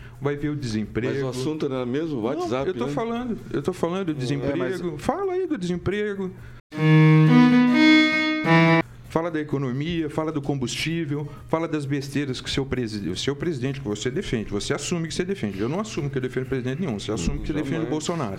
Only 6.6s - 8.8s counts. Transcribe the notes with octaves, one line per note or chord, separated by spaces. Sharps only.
D#3
B3
D#4
E3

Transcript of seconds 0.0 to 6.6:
vai ver o desemprego. Mas o assunto era mesmo o WhatsApp, Não, eu tô né? falando, eu tô falando do desemprego. É, mas... Fala aí do desemprego